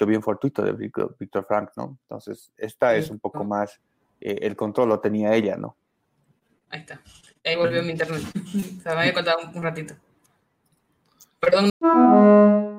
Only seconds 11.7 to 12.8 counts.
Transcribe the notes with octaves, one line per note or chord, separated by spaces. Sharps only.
E4
B3
G#3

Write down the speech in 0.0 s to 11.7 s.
bien fortuito de Víctor Frank, ¿no? Entonces, esta es un poco más, el control lo tenía ella, ¿no? Ahí está. Ahí volvió mi internet. Se me había contado un ratito. Perdón,